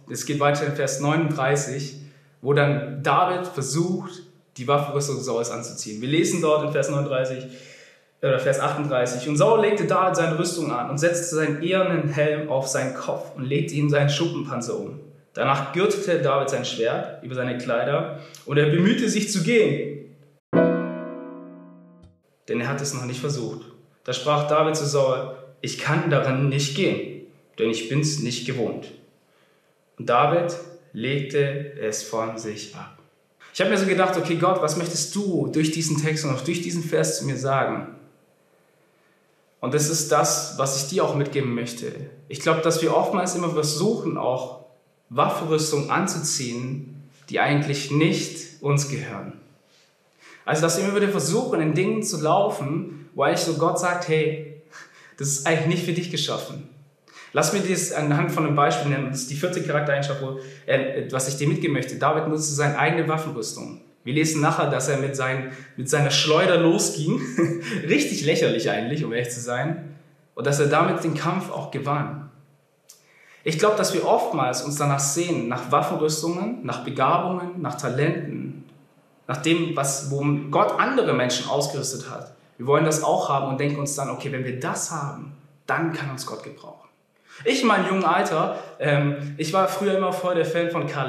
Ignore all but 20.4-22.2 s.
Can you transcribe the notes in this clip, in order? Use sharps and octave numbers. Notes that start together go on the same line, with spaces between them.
F3 B3 C#4 E4 B4 D#5